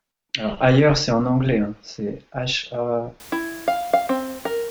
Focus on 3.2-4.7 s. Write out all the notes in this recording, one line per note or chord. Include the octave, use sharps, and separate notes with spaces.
E4
F5
F5
C4
A#4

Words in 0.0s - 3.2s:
Alors, ailleurs, c'est en anglais, hein. c'est H-A.